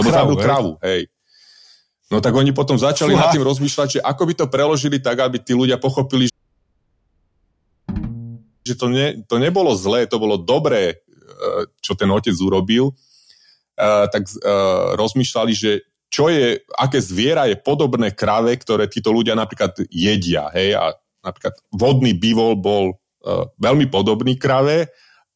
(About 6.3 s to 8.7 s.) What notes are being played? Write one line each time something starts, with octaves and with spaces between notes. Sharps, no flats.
F#2
D#3
A#2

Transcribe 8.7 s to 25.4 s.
že to, ne, to nebolo zlé, to bolo dobré, e, čo ten otec urobil. Uh, tak uh, rozmýšľali, že čo je, aké zviera je podobné krave, ktoré títo ľudia napríklad jedia. Hej? A napríklad vodný bivol bol veľmi podobný krave,